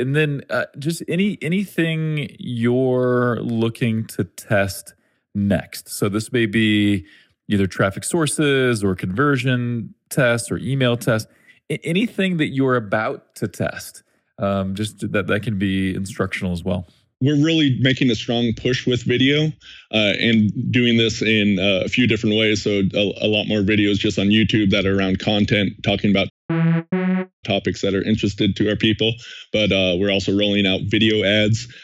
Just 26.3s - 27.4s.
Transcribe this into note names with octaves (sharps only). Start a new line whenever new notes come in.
E3
F#3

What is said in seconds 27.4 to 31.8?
topics that are interested to our people. But uh, we're also rolling out video ads,